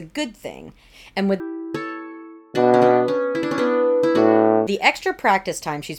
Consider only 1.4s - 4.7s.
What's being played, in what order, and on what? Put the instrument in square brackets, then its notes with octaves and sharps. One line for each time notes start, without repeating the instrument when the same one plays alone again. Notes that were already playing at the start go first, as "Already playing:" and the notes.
Already playing: [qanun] E4 G4
A4 C#5
[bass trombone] B2 [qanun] D4 F#4
[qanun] C#4
B3 D4
C#4
E4
D4
C#4
B3 D4
E4
[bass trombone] A2 [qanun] D4 F#4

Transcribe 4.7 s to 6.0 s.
the extra practice time she's